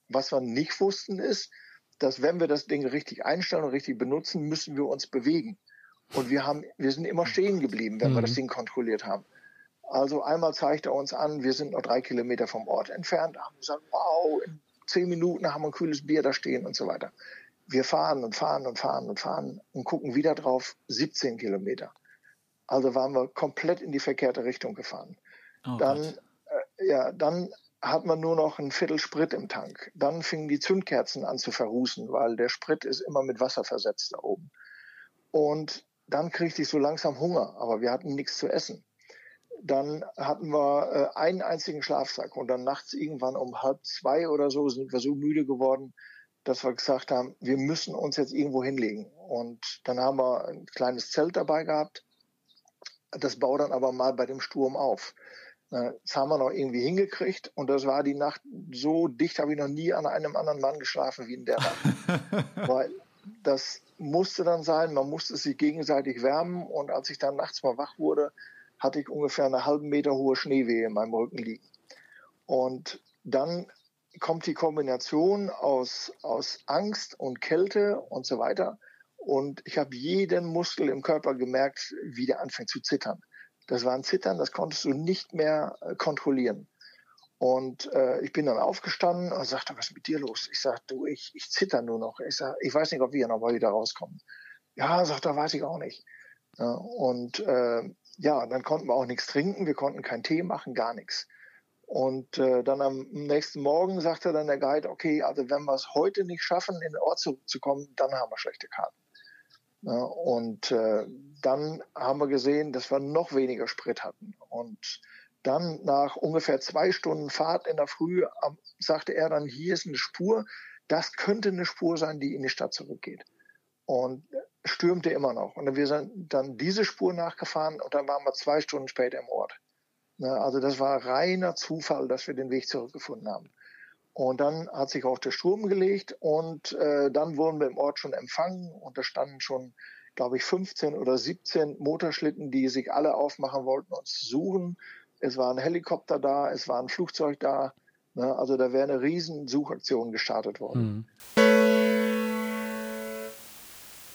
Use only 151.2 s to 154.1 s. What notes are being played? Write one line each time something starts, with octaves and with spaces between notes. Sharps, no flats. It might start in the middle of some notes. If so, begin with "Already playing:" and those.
A3 B4 C#5